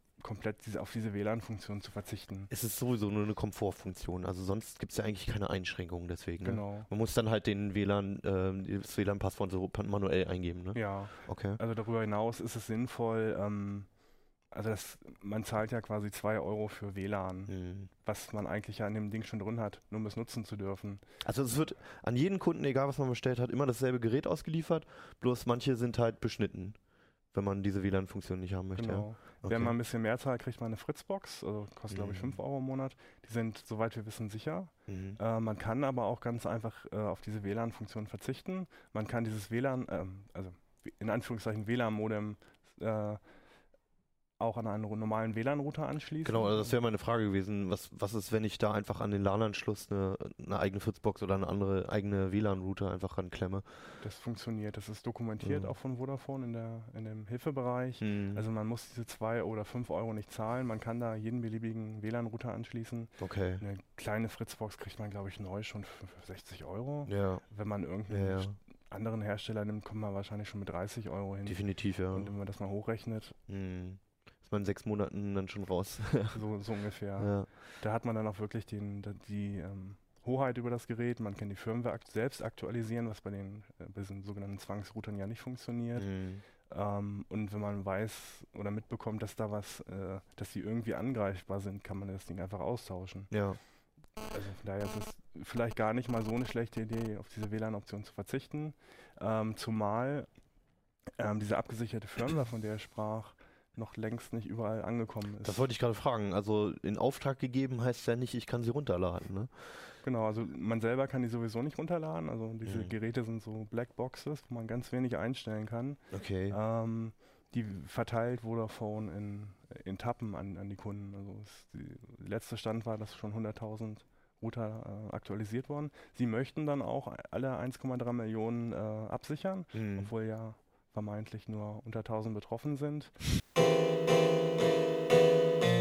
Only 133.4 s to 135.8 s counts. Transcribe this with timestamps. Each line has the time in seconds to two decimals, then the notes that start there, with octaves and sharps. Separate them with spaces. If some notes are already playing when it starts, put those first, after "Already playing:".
133.56 D#2 C#3 E3 C4
134.08 D#2 C#3 E3 C4
134.59 D#2 C#3 E3
135.10 D#2 C#3 E3 B3
135.62 A#2 F3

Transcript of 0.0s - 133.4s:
komplett diese, auf diese WLAN-Funktion zu verzichten. Es ist sowieso nur eine Komfortfunktion. Also sonst gibt es ja eigentlich keine Einschränkungen deswegen. Ne? Genau. Man muss dann halt den WLAN, ähm, das WLAN-Passwort so manuell eingeben, ne? Ja, Okay. also darüber hinaus ist es sinnvoll, ähm, also das, man zahlt ja quasi 2 Euro für WLAN, Hm. was man eigentlich ja in dem Ding schon drin hat, nur um es nutzen zu dürfen. Also es wird an jeden Kunden, egal was man bestellt hat, immer dasselbe Gerät ausgeliefert, bloß manche sind halt beschnitten, wenn man diese WLAN-Funktion nicht haben möchte. Genau. Ja? Wenn man ein bisschen mehr zahlt, kriegt man eine Fritzbox, also kostet glaube ich Mhm. 5 Euro im Monat. Die sind, soweit wir wissen, sicher. Mhm. Äh, man kann aber auch ganz einfach äh, auf diese WLAN-Funktion verzichten. Man kann dieses WLAN, ähm, also in Anführungszeichen WLAN-Modem, äh, auch an einen normalen WLAN-Router anschließen. Genau, also das wäre meine Frage gewesen. Was, was ist, wenn ich da einfach an den LAN-Anschluss eine, eine eigene Fritzbox oder eine andere eigene WLAN-Router einfach ranklemme? Das funktioniert. Das ist dokumentiert Mhm. auch von Vodafone in, der, in dem Hilfebereich. Hm. Also man muss diese zwei oder fünf Euro nicht zahlen. Man kann da jeden beliebigen WLAN-Router anschließen. okay. Eine kleine Fritzbox kriegt man, glaube ich, neu schon für für 60 Euro. Ja, Wenn man irgendeinen ja, ja. anderen Hersteller nimmt, kommt man wahrscheinlich schon mit 30 Euro hin. definitiv, ja. Und wenn man das mal hochrechnet, Hm. Man in sechs Monaten dann schon raus. so, so ungefähr. ja. Da hat man dann auch wirklich den, die ähm, Hoheit über das Gerät. Man kann die Firmware akt selbst aktualisieren, was bei den, äh, bei diesen sogenannten Zwangsroutern ja nicht funktioniert. Hm. Ähm, und wenn man weiß oder mitbekommt, dass da was, äh, dass die irgendwie angreifbar sind, kann man das Ding einfach austauschen. Ja. Also von daher ist es vielleicht gar nicht mal so eine schlechte Idee, auf diese WLAN-Option zu verzichten. Ähm, zumal ähm, diese abgesicherte Firmware, von der er sprach, noch längst nicht überall angekommen ist. Das wollte ich gerade fragen. Also in Auftrag gegeben heißt ja nicht, ich kann sie runterladen, ne? Genau, also man selber kann die sowieso nicht runterladen. Also diese Mhm. Geräte sind so Blackboxes, wo man ganz wenig einstellen kann. Okay. Ähm, die verteilt Vodafone in, in Tappen an, an die Kunden. Also die letzte Stand war, dass schon 100.000 Router äh, aktualisiert wurden. Sie möchten dann auch alle 1,3 Millionen äh, absichern, Hm. obwohl ja vermeintlich nur unter 1000 betroffen sind.